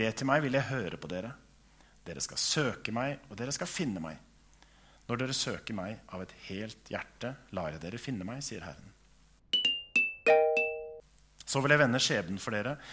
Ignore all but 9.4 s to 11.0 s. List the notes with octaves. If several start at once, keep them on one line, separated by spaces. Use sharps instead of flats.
F#7
F7
E7
A#4 D#5 G5 D#7
E7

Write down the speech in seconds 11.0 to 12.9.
Så vil jeg vende skjebnen for dere